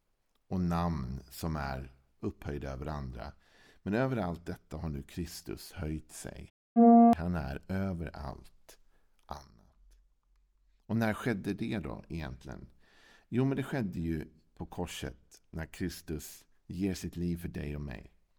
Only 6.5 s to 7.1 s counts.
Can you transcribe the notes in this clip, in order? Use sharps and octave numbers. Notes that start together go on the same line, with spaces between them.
A#3